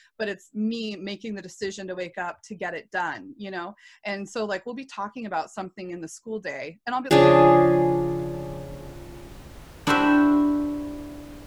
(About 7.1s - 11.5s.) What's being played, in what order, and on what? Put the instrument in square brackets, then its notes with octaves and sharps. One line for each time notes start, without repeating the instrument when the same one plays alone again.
[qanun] C#3 F3 D4 G#4
[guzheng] D4 E4 F#4 G4 C5 E5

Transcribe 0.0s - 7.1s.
but it's me making the decision to wake up to get it done, you know? And so, like, we'll be talking about something in the school day, and I'll be